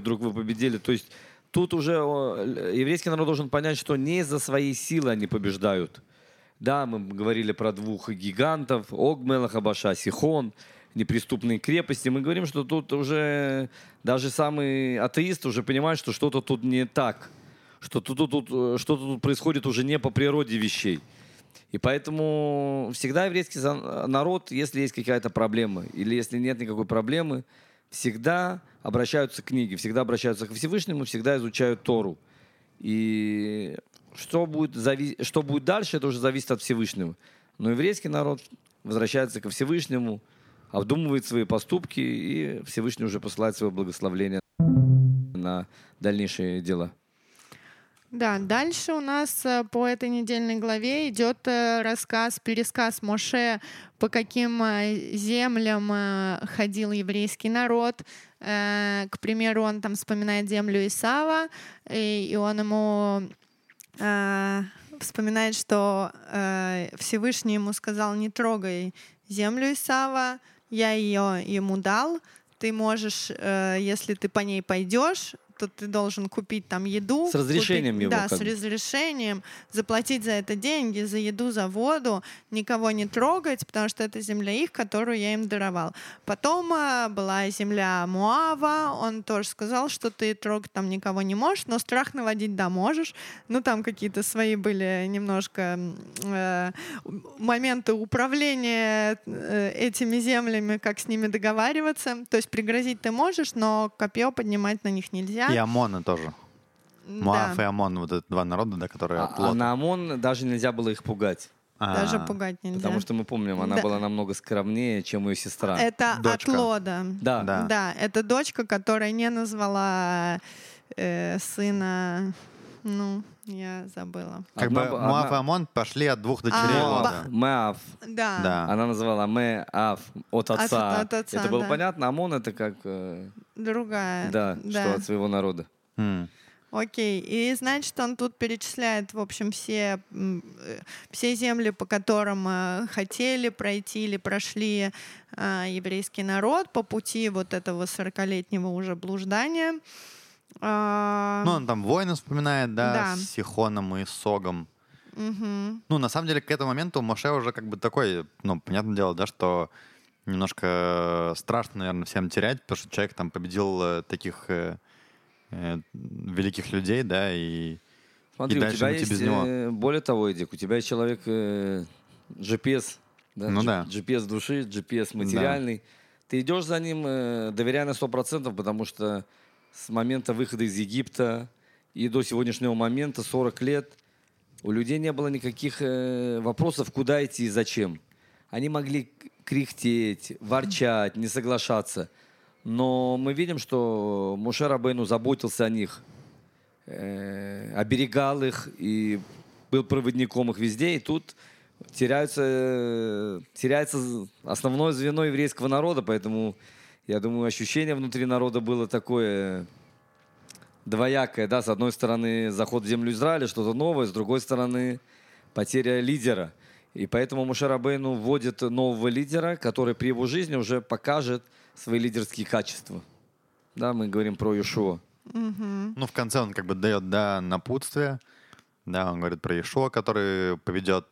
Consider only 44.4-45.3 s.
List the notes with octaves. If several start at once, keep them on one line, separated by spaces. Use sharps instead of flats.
E3
C4
C3